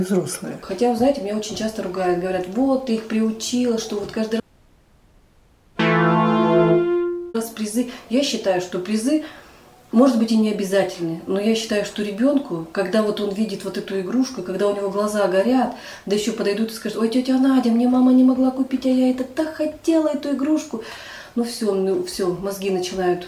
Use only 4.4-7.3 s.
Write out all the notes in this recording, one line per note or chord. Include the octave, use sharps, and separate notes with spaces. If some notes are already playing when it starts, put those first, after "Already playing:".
E3 A3 F4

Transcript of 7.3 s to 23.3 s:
раз призы. Я считаю, что призы может быть и не обязательны, но я считаю, что ребенку, когда вот он видит вот эту игрушку, когда у него глаза горят, да еще подойдут и скажут, ой, тетя Надя, мне мама не могла купить, а я это так хотела, эту игрушку ну все, ну все, мозги начинают